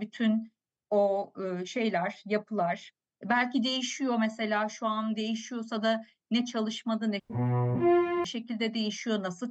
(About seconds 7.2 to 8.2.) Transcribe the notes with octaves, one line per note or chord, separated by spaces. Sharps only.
B2
F4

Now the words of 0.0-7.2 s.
bütün o e, şeyler, yapılar belki değişiyor mesela şu an değişiyorsa da ne çalışmadı, ne